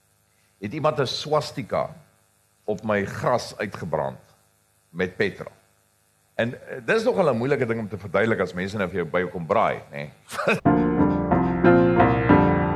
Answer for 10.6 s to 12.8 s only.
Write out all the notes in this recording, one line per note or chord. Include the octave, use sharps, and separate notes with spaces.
D2 D3 F3 A#3 F4
F2 D3 G3 D4
C2 C3 F3
A#2 F3 C4 F4
C2 A#2 A#3
F2 D3 G3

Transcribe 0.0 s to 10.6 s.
het iemand 'n swastika op my gras uitgebrand met petrol. En uh, dis nog 'n moeilike ding om te verduidelik as mense nou vir jou by kom braai, nê. Nee.